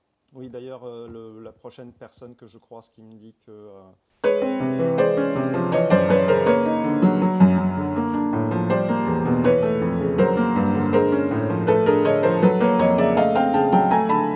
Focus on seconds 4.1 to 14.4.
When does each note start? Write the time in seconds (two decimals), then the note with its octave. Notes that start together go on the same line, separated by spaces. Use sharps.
4.24 G#3 B4 C#5
4.42 C4
4.60 C3
4.79 E3
4.98 G#3 C5 D5
5.17 C#4
5.35 C3
5.54 F3
5.72 E3 C#5 D#5
5.90 F#2 C5 D5
6.09 F#2 B4 C#5
6.28 C#3 A#4 C5
6.46 A#3 B4 C#5
6.65 D#4
6.84 D3
7.02 F#3
7.22 F#3
7.40 F#2
7.58 F#2
7.77 D3
7.96 A#3
8.14 D4
8.33 A2
8.51 F3
8.70 G3 C5 D5
8.88 A#3
9.07 E2
9.25 B2
9.44 E3 B4 C#5
9.62 A3
9.81 F2
10.00 C#3
10.18 F#3 A#4 C5
10.37 A#3
10.56 G2
10.75 D3
10.93 G#3 A#4 C5
11.12 C#4
11.31 A2
11.50 F3
11.67 A3 A4 B4
11.86 D4 G#4 A#4
12.05 D3 C#5 D#5
12.23 F3 A#4 C5
12.42 F#3 A4 B4
12.60 A#3 B4 C#5
12.79 F2 C#5 D#5
12.98 C#3 D5 E5
13.16 A3 D#5 F5
13.35 C4 F5 G5
13.54 C#3 G5 A5
13.72 F#3 G5 A5
13.91 A3 G#5 A#5
14.09 D3 A5 B5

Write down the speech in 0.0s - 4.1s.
Oui, d'ailleurs, euh, la prochaine personne que je croise qui me dit que euh,